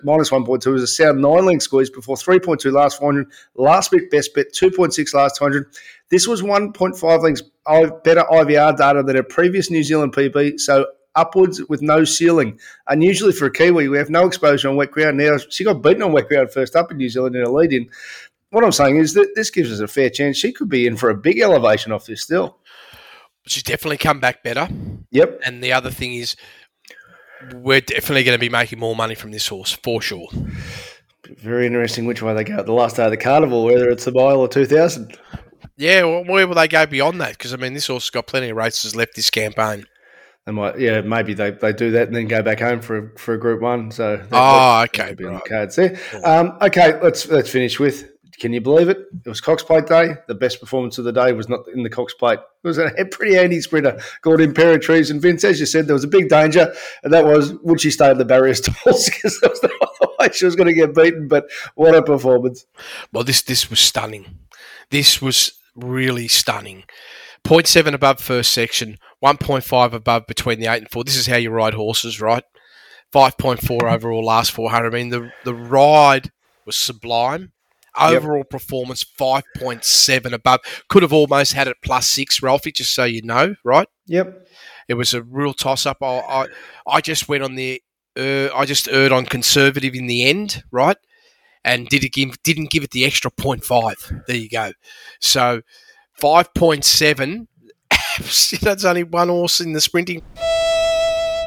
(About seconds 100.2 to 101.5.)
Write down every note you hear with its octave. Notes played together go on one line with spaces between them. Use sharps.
E5